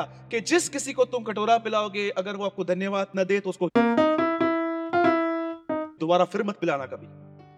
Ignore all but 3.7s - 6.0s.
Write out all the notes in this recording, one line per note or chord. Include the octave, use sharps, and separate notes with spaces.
A#3
D#4
E4
E4
F4
E4
D#4